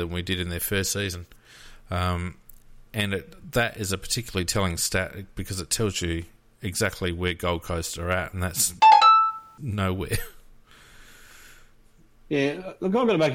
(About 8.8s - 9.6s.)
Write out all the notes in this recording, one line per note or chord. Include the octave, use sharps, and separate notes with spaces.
A5
G#5
E6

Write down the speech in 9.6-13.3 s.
nowhere. Yeah, look, I'm going to make